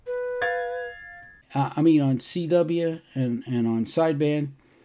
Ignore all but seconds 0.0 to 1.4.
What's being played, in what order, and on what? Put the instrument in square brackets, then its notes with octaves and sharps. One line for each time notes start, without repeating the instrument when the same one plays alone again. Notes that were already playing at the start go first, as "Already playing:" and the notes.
[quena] B4
[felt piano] F5 G#6 A6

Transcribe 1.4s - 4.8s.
Uh, I mean on CW and and on sideband.